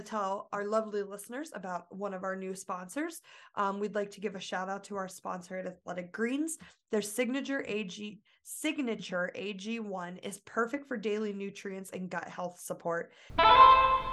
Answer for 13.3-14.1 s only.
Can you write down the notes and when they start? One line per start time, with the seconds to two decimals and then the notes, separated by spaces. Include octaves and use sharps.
13.39 E4
13.45 A4
13.51 B4
13.56 C5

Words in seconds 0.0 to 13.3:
to tell our lovely listeners about one of our new sponsors. Um, we'd like to give a shout out to our sponsor at Athletic Greens. Their signature AG signature AG1 is perfect for daily nutrients and gut health support.